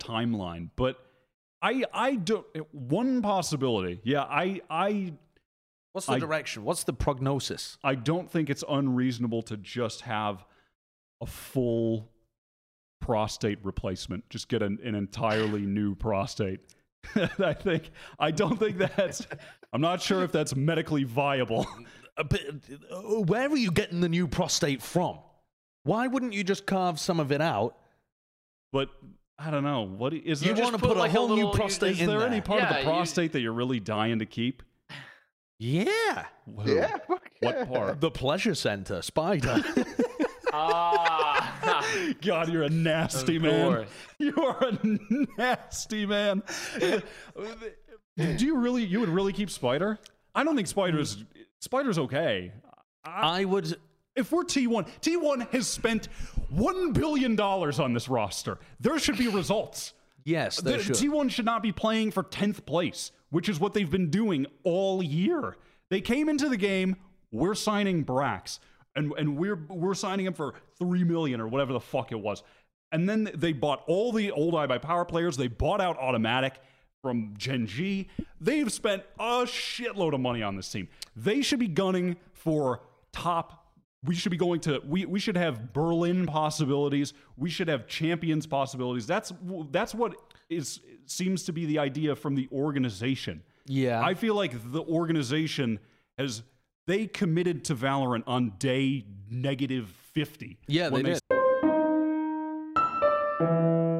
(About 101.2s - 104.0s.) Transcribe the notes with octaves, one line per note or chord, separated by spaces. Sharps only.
C5
D#4
E6
D5
E3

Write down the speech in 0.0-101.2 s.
the timeline. But I, I don't. One possibility. Yeah, I, I, What's the I- direction? What's the prognosis? I don't think it's unreasonable to just have a full prostate replacement. Just get an, an entirely new prostate. I think. I don't think that's. I'm not sure if that's medically viable. Uh, but, uh, where are you getting the new prostate from? Why wouldn't you just carve some of it out? But I don't know. What is You there? want to put put, like a a whole little- new you- prostate Is in there there? any part of Yeah, the you- prostate that you're really dying to keep? Yeah, Who? Yeah. What yeah. part? the pleasure center, spider. Ah, God, you're a nasty man. You are a nasty man. Do you really? You would really keep Spider? I don't think Spider's Spider's okay. I would. If we're T1, T1 has spent one billion dollars on this roster. There should be results. Yes, The- should. T1 should not be playing for 10th place, which is what they've been doing all year. They came into the game, we're signing Brax, and, and we're we're signing him for three million or whatever the fuck it was. And then they bought all the old iBUYPOWER players, they bought out automatic from Gen G. They've spent a shitload of money on this team. They should be gunning for top we should be going to we, we should have berlin possibilities we should have champions possibilities that's that's what is seems to be the idea from the organization Yeah. i feel like the organization has they committed to Valorant on day negative 50 Yeah, when they they, did.